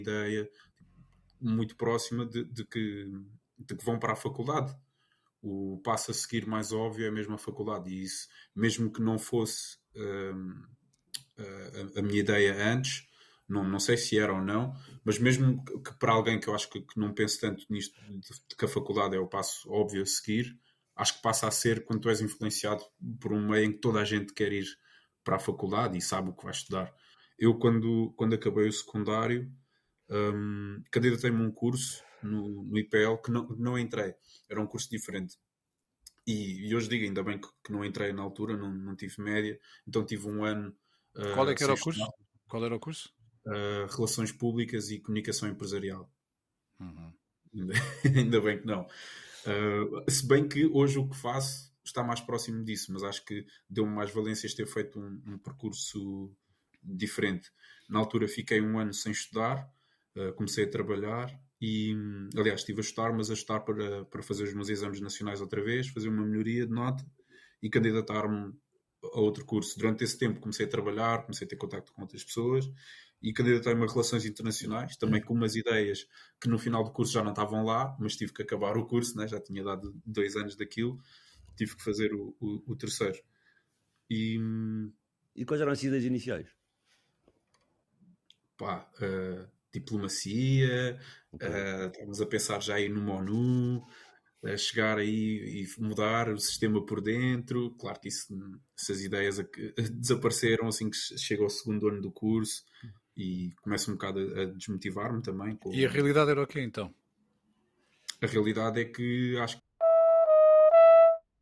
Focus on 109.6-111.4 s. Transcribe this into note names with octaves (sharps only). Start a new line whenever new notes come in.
E5
D#5
E5